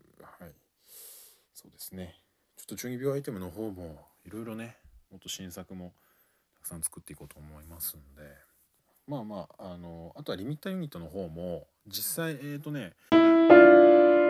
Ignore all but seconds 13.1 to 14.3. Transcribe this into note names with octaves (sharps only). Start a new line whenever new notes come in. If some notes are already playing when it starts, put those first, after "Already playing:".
E4
D4 F4